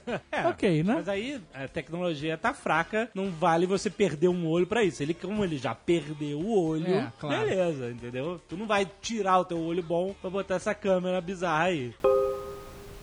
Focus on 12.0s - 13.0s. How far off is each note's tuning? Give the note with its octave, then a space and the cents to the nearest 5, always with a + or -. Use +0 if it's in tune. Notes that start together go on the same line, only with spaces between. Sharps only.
G4 +45 C5 +0 D#6 +0